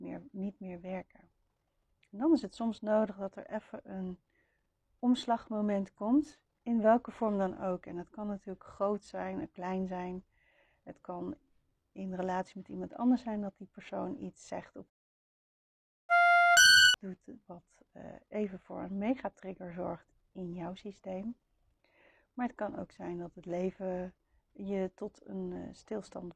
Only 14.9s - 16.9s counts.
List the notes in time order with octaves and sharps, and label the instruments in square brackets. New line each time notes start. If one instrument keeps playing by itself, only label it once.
[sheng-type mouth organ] F5
[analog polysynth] F#6 [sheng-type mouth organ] G6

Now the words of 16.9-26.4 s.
doet wat uh, even voor een megatrigger zorgt in jouw systeem. Maar het kan ook zijn dat het leven je tot een uh, stilstand